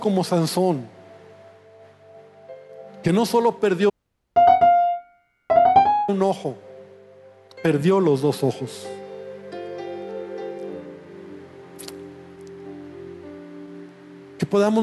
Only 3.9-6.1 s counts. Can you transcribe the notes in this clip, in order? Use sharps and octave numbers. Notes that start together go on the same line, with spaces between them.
F5
F#5
F5
E5
F5
F#5
G5
G#5